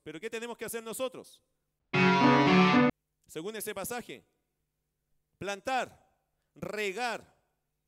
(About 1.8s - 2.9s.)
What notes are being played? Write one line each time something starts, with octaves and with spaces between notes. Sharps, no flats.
C#3 F#3
B3 D4
D3 F#3
B3 D4